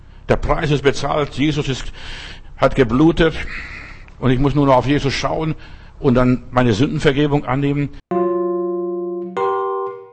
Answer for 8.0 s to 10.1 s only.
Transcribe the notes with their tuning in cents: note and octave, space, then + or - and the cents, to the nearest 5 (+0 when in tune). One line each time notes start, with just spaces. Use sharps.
F#3 +0 F4 +0
G4 -15 A#4 +45 C6 +0